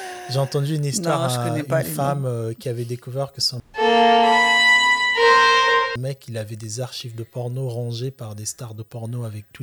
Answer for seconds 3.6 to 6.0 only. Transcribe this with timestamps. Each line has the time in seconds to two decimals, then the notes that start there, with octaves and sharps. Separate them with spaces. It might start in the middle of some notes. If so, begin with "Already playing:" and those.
3.76 A#3 A4
4.25 B5
5.17 A#4 C5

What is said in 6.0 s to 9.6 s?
mec, il avait des archives de porno rangées par des stars de porno avec tous